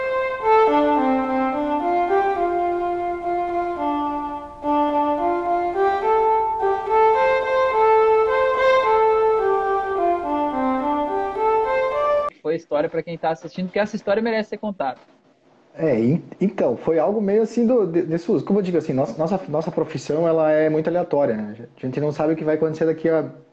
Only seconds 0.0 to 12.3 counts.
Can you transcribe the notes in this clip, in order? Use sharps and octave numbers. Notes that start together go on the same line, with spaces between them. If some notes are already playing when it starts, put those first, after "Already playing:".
Already playing: C5
A4
D4
C4
C4
D4
F4
G4
F4
F4
F4
D4
D4
D4
F4
F4
G4
A4
G4
A4
C5
C5
A4
C5
C5
A4
G4
F4
D4
C4
D4
G4
A4
C5
D5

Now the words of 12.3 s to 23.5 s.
que foi a história para quem tá assistindo, porque essa história merece ser contada. É, então, foi algo meio assim do, desse uso. Como eu digo assim, nossa, nossa, nossa profissão ela é muito aleatória, né? A gente não sabe o que vai acontecer daqui a